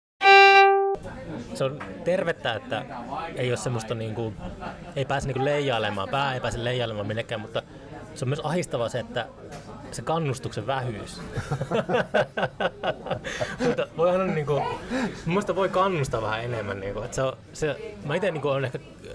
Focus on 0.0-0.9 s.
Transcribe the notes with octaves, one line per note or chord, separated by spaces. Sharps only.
G4